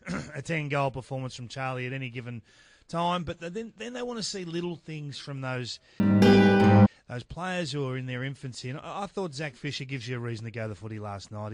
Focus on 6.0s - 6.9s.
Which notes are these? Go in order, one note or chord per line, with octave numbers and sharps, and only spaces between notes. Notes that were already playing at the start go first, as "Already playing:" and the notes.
Already playing: G#2 G3
G4 B4
G#2 G3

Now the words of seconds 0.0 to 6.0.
a 10 goal performance from Charlie at any given time. But then, then they want to see little things from those